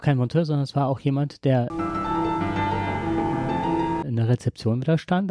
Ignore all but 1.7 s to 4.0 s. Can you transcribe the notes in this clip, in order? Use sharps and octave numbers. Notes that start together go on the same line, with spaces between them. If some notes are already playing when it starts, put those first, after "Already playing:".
Already playing: E3 D6
G2 E6
G2 E6
A5
E3 A#5
D3 A5
G2
G2 A5
D3 A#5
D2
E3
D2
C3
F2 A5
E3 A#5
A#5